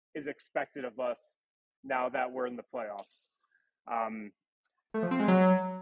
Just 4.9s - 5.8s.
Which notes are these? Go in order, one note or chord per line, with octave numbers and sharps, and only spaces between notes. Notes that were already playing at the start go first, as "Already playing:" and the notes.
A3
F3
C4
G#3
F#3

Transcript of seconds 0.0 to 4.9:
is expected of us now that we're in the playoffs." Um,